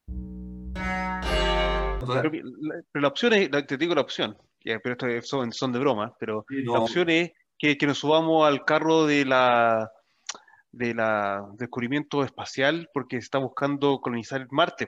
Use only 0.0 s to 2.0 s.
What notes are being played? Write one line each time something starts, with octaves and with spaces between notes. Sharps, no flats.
B1
B1 F#3
G1 F2 C4 G4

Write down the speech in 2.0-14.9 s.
Pero, la, opción es, te digo la opción, pero esto son, son de broma, pero la opción es que, que, nos subamos al carro de la del descubrimiento espacial porque está buscando colonizar Marte.